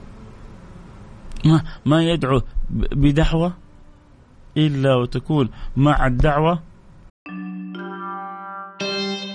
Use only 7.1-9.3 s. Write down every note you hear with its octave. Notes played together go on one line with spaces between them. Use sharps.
F#3 D4
G3 F4 G6
G3 C5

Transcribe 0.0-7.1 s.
ما ما يدعو بدعوة إلا وتكون مع الدعوة